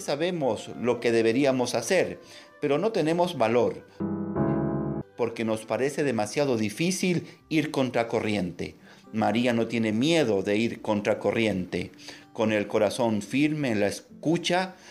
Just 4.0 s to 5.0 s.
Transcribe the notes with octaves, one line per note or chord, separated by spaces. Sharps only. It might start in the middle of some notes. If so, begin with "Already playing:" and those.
Already playing: G2 E3 G#3
D2 C#3 E3 G#3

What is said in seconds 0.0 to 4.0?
sabemos lo que deberíamos hacer, pero no tenemos valor,